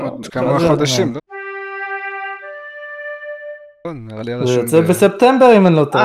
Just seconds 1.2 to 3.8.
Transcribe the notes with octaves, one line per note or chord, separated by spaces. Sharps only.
G4
D5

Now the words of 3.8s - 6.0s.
לא? נראה לי זה רשום יוצא בספטמבר אם אני לא טועה.